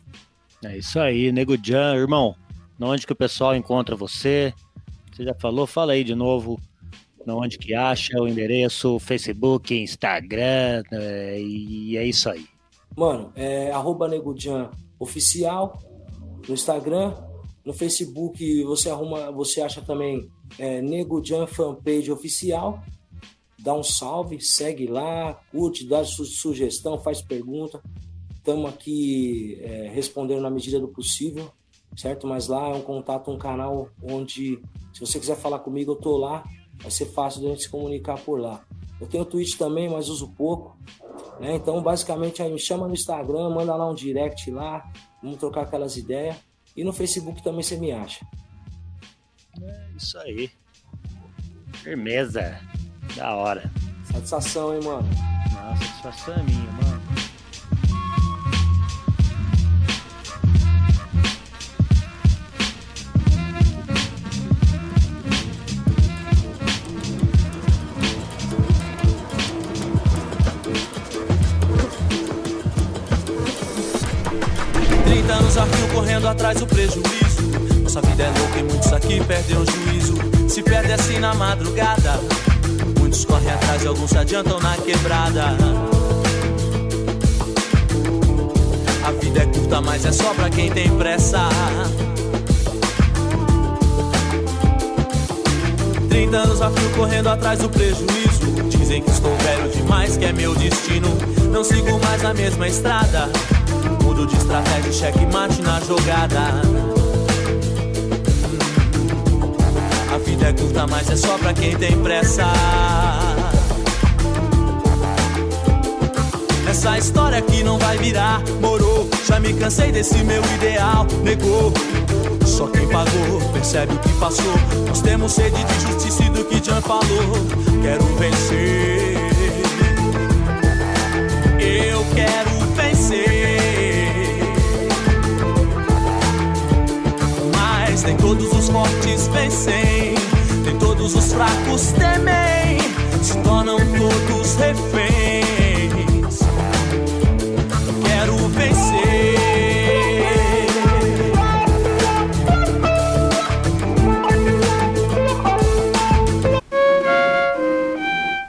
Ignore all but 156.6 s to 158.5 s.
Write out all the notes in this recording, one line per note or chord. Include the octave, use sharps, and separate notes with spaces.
C#5
C#5 F5
D#4 C5
G5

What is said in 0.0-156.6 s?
É isso aí, Nego Jan, irmão. Onde que o pessoal encontra você? Você já falou? Fala aí de novo. Onde que acha o endereço, Facebook, Instagram, é, e é isso aí. Mano, é arroba Negujan oficial, no Instagram, no Facebook você arruma, você acha também é, Fanpage Oficial. dá um salve, segue lá, curte, dá su sugestão, faz pergunta. Estamos aqui é, respondendo na medida do possível, certo? Mas lá é um contato, um canal onde, se você quiser falar comigo, eu tô lá. Vai ser fácil de a gente se comunicar por lá. Eu tenho Twitch também, mas uso pouco. Né? Então, basicamente, aí me chama no Instagram, manda lá um direct lá, vamos trocar aquelas ideias. E no Facebook também você me acha. É isso aí. Firmeza. Da hora. Satisfação, hein, mano? Nossa, satisfação é minha, mano. E alguns se adiantam na quebrada. A vida é curta, mas é só pra quem tem pressa. 30 anos a fio correndo atrás do prejuízo. Dizem que estou velho demais, que é meu destino. Não sigo mais a mesma estrada. Mudo de estratégia, cheque mate na jogada. A vida é curta, mas é só pra quem tem pressa. Essa história aqui não vai virar, morou. Já me cansei desse meu ideal, negou. Só quem pagou percebe o que passou. Nós temos sede de justiça e do que Jan falou. Quero vencer. Eu quero vencer. Mas nem todos os fortes vencem, nem todos os fracos temem, se tornam todos reféns.